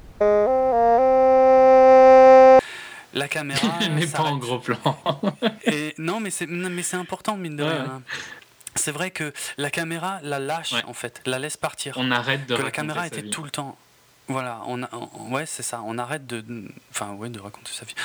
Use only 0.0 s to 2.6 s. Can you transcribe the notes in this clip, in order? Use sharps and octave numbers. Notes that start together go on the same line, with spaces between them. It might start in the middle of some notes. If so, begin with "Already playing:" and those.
G#3
C4
A#3
C4